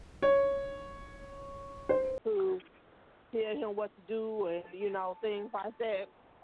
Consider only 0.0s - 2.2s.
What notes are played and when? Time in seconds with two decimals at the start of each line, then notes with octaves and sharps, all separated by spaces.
0.22 C#5
1.89 C5